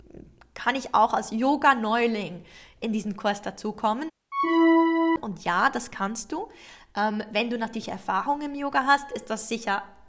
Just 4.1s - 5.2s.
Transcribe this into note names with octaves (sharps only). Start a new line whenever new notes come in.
C#6
E4 B5